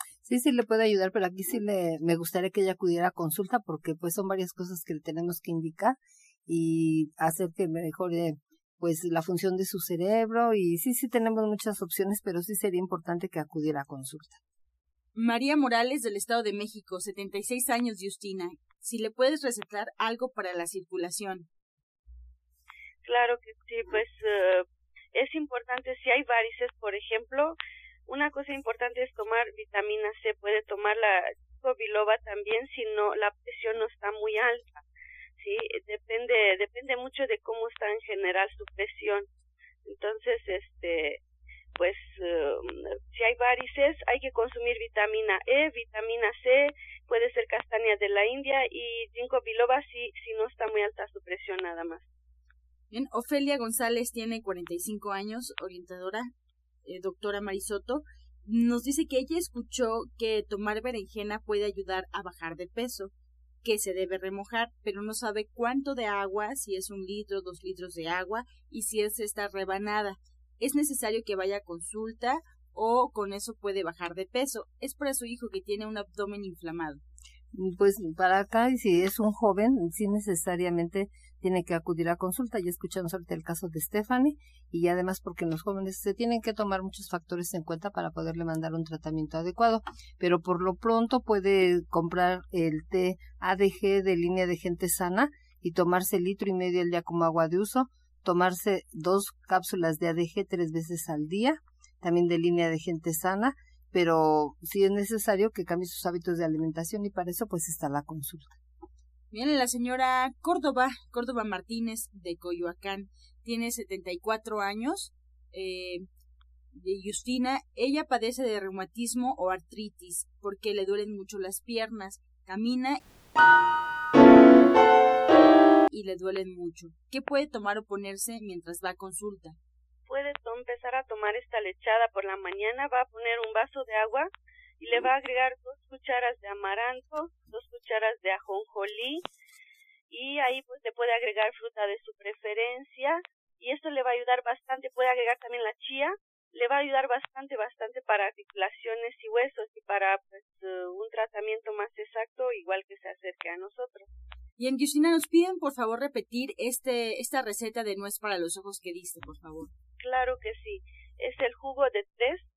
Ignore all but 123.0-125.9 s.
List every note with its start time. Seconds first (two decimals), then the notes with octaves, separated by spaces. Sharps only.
123.36 A#5 D#6 F#6
124.13 B3 C#4 E4 F4 A4
124.74 A4 C5 F#5
125.28 D#4 E4 G4 C#5